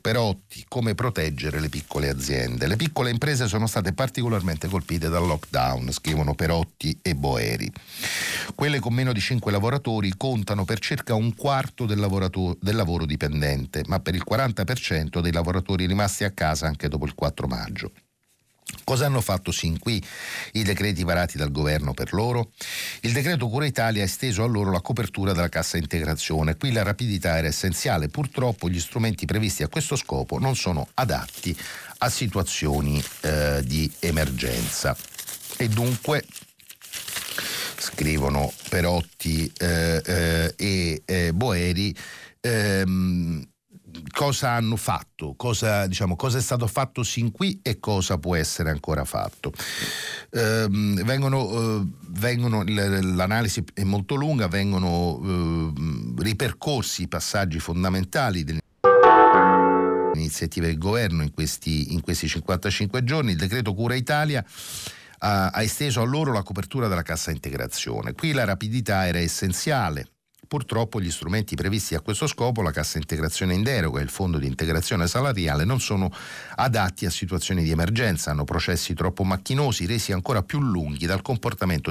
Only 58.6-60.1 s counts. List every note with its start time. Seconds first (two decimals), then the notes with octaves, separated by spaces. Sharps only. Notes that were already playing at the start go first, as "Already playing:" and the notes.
58.84 G4 B4
59.03 E4 F#4 A4
59.34 F#2